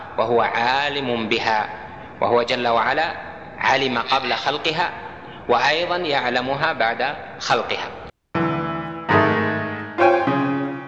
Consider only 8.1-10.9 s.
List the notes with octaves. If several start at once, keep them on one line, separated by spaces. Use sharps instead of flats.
D2 E3
G#2 D#3 G#3 A3 D#4
F4 C5 C#5 G5 G#5
C#3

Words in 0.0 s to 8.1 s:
وهو عالم بها. وهو جل وعلا علم قبل خلقها وأيضا يعلمها بعد خلقها.